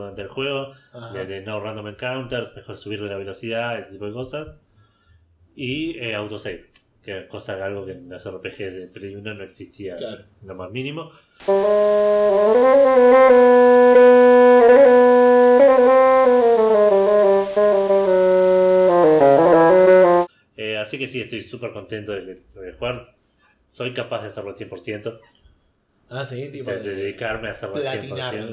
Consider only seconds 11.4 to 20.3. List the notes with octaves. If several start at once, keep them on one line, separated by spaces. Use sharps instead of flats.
G3
G#3
G3
G#3
A3
B3
C4
C#4
C4
B3
C4
B3
B3
A#3
B3
C#4
B3
C#4
C4
B3
C4
B3
A#3
A3
A3
G#3
G3
G#3
G3
G#3
G3
G3
F#3
F3
D#3
C#3
E3
F3
E3
F#3
F#3
F3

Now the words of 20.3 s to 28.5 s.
Eh, así que sí, estoy súper contento de, de jugar. Soy capaz de hacerlo al 100%, Ah, sí, tipo. de, de dedicarme a hacerlo al platinarlo.